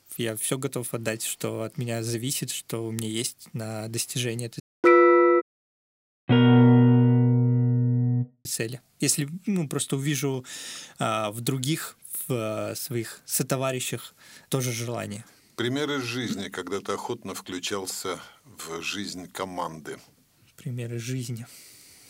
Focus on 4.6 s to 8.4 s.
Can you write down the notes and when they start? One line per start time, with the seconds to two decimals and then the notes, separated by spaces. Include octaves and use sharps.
4.84 F4 B4 E6 B6 D7
6.29 B2 B3 A#4